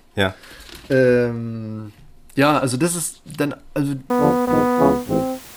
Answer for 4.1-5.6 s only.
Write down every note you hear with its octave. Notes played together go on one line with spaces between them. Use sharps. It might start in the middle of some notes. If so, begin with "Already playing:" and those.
Already playing: B3
D#2 D3 F3
A#1 G#2 D#3 B3
C#2 C#3 E3
A1 G#2 E3 C4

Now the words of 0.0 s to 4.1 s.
Ja. Ähm, ja, also das ist dann, also